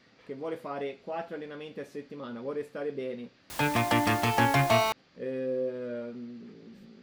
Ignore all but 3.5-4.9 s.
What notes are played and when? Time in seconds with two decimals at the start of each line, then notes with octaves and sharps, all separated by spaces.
3.59 D3 D4
3.75 A#2 F4
3.91 A#2 D4
4.07 A2 F4
4.23 A#2 A4
4.38 A#2 C#4
4.54 C#3 F4
4.70 A#2 A3